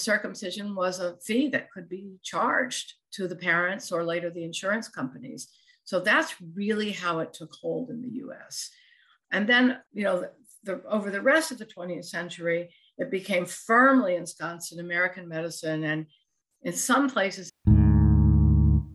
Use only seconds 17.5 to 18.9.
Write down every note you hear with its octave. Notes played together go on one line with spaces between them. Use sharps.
D2 G#2